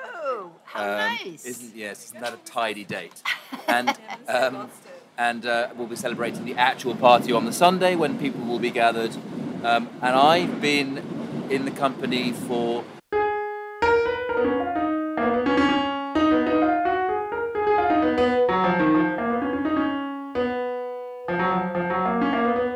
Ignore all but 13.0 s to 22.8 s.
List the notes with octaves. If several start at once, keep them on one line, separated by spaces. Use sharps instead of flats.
G#4
A#4
B4
A#4
B3
C#4
F4
D#4
A#3
B3
B3
C#4
C#4
C#4
D#4
B3
D#4
F4
F#4
G#4
A#4
G#4
G#4
F4
D#4
B3
B3
F#3
F3
D#3
F3
A#3
B3
C#4
C#4
D#4
C#4
B3
F3
F#3
F3
F3
F#3
A#3
C#4
A#3
B3
B3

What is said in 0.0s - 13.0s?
Oh, how um, nice. Isn't, yes, isn't that a tidy date? And, um, and uh, we'll be celebrating the actual party on the Sunday when people will be gathered. Um, and I've been in the company for